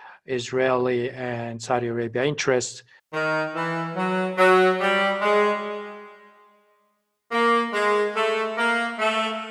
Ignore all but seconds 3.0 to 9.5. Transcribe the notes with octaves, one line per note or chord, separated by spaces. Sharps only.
D#3
E3
F#3
F#3
G3
G#3
A#3
G#3
A3
A#3
A3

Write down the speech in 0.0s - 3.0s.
Israeli and Saudi Arabia interests,